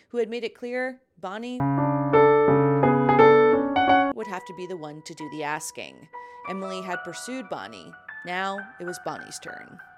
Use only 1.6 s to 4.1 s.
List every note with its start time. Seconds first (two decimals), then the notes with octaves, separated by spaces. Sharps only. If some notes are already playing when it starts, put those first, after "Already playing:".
Already playing: C#3
1.78 D4
2.13 D4 A4
2.48 C#3
2.83 B3 G#4
3.09 G#4
3.19 D4 A4
3.53 C#4
3.76 F#5
3.87 C#4 F#5